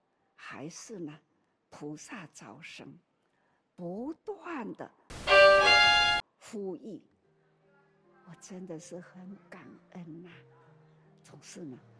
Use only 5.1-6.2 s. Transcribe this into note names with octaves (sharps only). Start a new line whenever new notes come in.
G4 D5
F5 G#5